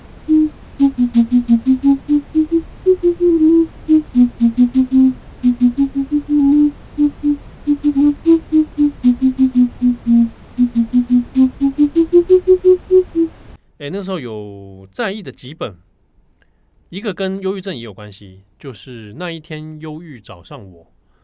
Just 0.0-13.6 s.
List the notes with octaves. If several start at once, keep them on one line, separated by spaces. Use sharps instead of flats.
D#4
C#4
B3
A#3
B3
A#3
C4
C#4
D4
D#4
E4
F#4
F4
F4
E4
D#4
E4
D#4
B3
A#3
B3
C4
C4
B3
B3
C#4
C#4
D4
D4
C#4
D4
D4
D4
D4
D4
C#4
D4
E4
D#4
D4
B3
C4
C4
B3
B3
A#3
B3
A#3
B3
B3
C4
C#4
D4
E4
F4
F#4
F#4
F#4
F#4
E4